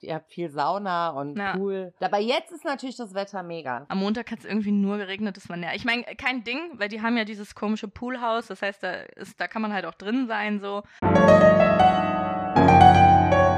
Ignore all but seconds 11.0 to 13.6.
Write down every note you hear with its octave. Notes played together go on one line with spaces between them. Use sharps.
G2 D3 F3 A3
C#5
D#5
D#5
E5
F#5
F#2 C#3 F3 A#3 G#5
G5
F#5
G5
C#5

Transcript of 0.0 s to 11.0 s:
Ihr habt viel Sauna und Ja. Pool. Dabei jetzt ist natürlich das Wetter mega. Am Montag hat es irgendwie nur geregnet, das war näher. Ich meine, kein Ding, weil die haben ja dieses komische Poolhaus. Das heißt, da ist, da kann man halt auch drin sein so.